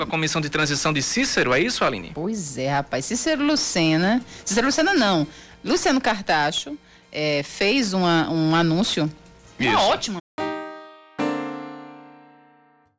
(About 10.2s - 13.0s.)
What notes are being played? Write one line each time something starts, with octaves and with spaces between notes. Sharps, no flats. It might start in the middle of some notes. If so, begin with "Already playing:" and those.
D#4 G4
D3 A#3 C4 D4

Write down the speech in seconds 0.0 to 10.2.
a comissão de transição de Cícero, é isso, Aline? Pois é, rapaz. Cícero Lucena. Cícero Lucena não. Luciano Cartacho é, fez uma, um anúncio uma Isso. ótima